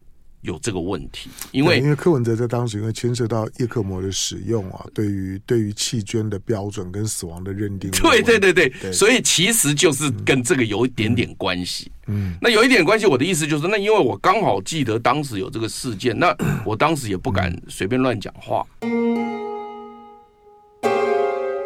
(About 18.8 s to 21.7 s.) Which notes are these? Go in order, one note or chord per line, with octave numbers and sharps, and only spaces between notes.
A#3
G#4
G4 G#4 C5 C#5 F5 G5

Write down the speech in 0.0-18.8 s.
有这个问题，因为因为柯文哲在当时因为牵涉到叶克膜的使用啊，对于对于弃捐的标准跟死亡的认定， 对对对对，对，所以其实就是跟这个有一点点关系。嗯，那有一点关系，我的意思就是，那因为我刚好记得当时有这个事件，那 我当时也不敢随便乱讲话。